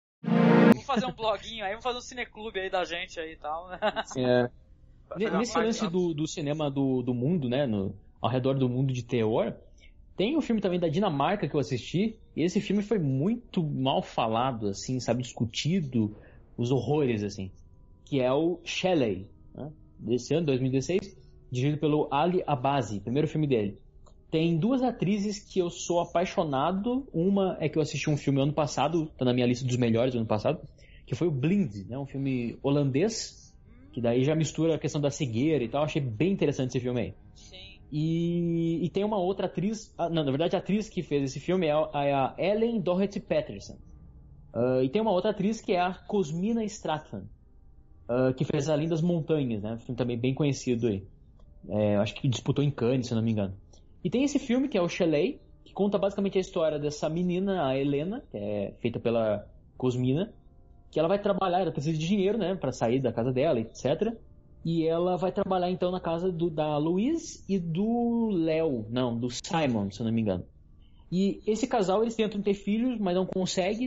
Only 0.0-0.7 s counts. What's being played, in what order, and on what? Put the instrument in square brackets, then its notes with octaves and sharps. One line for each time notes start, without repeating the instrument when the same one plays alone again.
[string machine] D3 F3 G#3 A#3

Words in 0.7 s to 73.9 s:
Vou fazer um bloguinho aí, vamos fazer um cineclube aí da gente aí e tal, né? É. Nesse lance do, do cinema do, do mundo, né? No, ao redor do mundo de terror, tem um filme também da Dinamarca que eu assisti, e esse filme foi muito mal falado, assim, sabe, discutido, os horrores, assim, que é o Shelley, né, desse ano, 2016, dirigido pelo Ali Abazi, primeiro filme dele. Tem duas atrizes que eu sou apaixonado, uma é que eu assisti um filme ano passado, tá na minha lista dos melhores do ano passado, que foi o Blind, né, um filme holandês, que daí já mistura a questão da cegueira e tal. Achei bem interessante esse filme aí. Sim. E, e tem uma outra atriz, ah, não, na verdade a atriz que fez esse filme é a, é Ellen Doherty Patterson. Uh, e tem uma outra atriz que é a Cosmina Stratton, uh, que fez A Lindas Montanhas, né? Um filme também bem conhecido aí. É, acho que disputou em Cannes, se não me engano. E tem esse filme que é o Shelley, que conta basicamente a história dessa menina, a Helena, que é feita pela Cosmina, que ela vai trabalhar, ela precisa de dinheiro, né, para sair da casa dela, etc. E ela vai trabalhar então na casa do, da Louise e do Léo, não, do Simon, se eu não me engano. E esse casal eles tentam ter filhos, mas não conseguem,